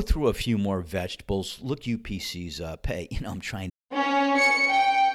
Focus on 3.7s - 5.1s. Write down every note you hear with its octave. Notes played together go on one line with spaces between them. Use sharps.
C#4
C#7
G5